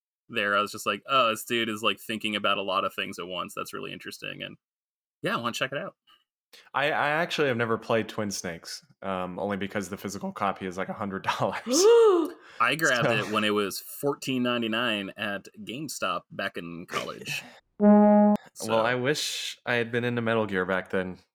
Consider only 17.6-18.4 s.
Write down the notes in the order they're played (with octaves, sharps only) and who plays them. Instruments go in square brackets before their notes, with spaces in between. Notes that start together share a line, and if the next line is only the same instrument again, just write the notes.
[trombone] G#3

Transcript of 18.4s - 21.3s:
So, Well, I wish I had been into Metal Gear back then